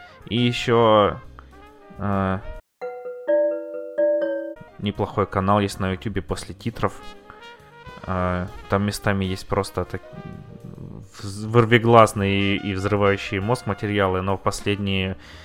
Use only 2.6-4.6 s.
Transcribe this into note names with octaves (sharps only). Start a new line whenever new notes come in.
B4 F#5
B4
E4 D5
B4
B4
E4 D5
E4 C#5